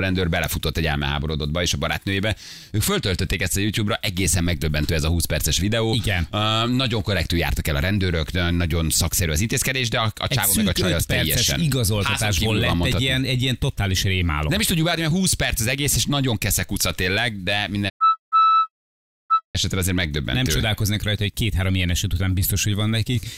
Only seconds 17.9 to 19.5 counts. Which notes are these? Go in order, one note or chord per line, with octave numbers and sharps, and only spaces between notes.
E6
E6
E6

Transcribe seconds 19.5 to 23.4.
esetre azért megdöbbentő. Nem csodálkoznak rajta, hogy két-három ilyen eset után biztos, hogy van nekik.